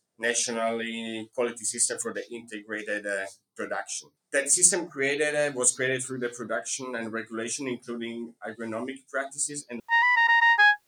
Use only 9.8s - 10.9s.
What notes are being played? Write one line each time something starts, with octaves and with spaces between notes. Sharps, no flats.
A#5
B5
A#5
A#5
A#5
G#5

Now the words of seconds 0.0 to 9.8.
Nationally Quality System for the Integrated uh, Production. That system created uh, was created through the production and regulation, including agronomic practices and